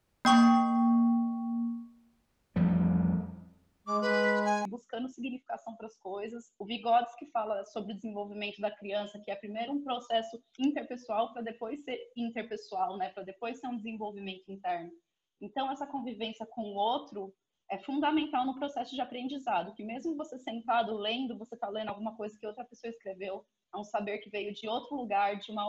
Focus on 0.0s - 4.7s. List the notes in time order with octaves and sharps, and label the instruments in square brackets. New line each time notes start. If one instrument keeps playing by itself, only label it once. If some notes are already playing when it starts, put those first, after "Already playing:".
[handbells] A#3 G5 C#6
[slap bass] A1 F2 F3 G3
[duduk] G#3 [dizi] D6
[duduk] G#3 [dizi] B4
[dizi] G#5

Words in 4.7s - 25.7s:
buscando significação para as coisas. O Vygotsky fala sobre o desenvolvimento da criança, que é primeiro um processo interpessoal para depois ser interpessoal, né? Para depois ser um desenvolvimento interno. Então, essa convivência com o outro é fundamental no processo de aprendizado, que mesmo você sentado lendo, você está lendo alguma coisa que outra pessoa escreveu, é um saber que veio de outro lugar, de uma